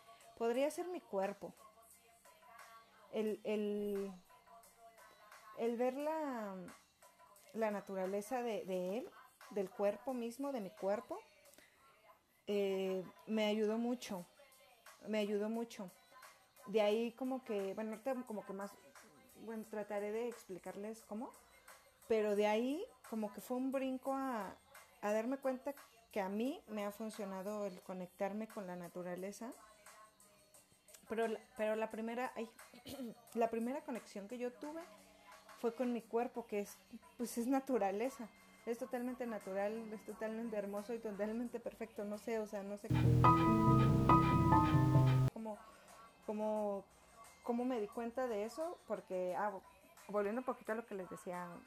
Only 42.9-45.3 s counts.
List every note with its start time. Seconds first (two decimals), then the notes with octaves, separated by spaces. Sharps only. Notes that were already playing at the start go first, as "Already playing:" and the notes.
Already playing: E1 D#3
43.04 E1
43.24 E3 B5 D#6
43.46 A3
43.67 C2
43.89 C2
44.09 E3 B5 D#6
44.31 G1
44.52 D#3 A5 C6
44.73 C3
44.95 C3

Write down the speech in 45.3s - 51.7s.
cómo, cómo, cómo me di cuenta de eso, porque, ah, volviendo un poquito a lo que les decía